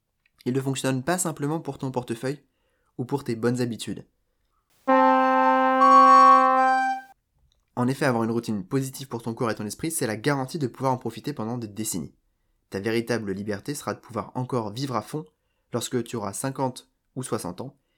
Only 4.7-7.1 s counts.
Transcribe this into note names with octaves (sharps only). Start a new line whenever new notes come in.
C4 A5
C#6
G5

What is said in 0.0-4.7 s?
Ils ne fonctionnent pas simplement pour ton portefeuille ou pour tes bonnes habitudes.